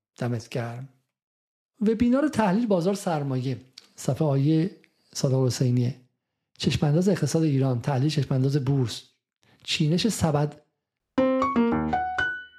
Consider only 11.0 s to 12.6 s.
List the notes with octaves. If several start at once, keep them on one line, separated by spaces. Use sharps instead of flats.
C4
C#6
A#3
D#2
F#5
F#6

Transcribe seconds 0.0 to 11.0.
دمت گرم. وبینار تحلیل بازار سرمایه صفحه آیه صادق حسینیه. چشمانداز اقتصاد ایران تحلیل چشمانداز بورس. چینش سبد